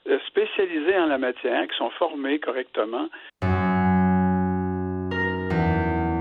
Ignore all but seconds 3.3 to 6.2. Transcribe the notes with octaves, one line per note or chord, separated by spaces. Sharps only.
F#2
A#4
E2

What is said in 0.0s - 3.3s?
spécialisés en la matière, qui sont formés correctement,